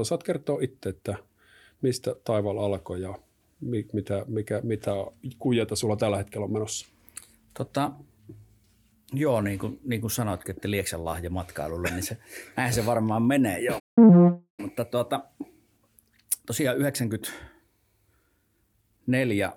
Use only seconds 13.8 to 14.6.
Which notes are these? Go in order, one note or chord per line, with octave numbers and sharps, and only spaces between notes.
A#3
A3
F3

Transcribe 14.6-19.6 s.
mutta tuota, tosiaan 94